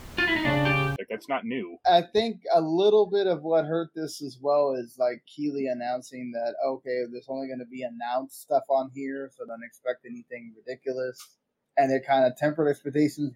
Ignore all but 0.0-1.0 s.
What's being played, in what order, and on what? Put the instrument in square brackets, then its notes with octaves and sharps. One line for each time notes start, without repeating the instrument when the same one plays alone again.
[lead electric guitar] F4
E4
D#4
[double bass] C#3 [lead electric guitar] D4
[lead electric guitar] G4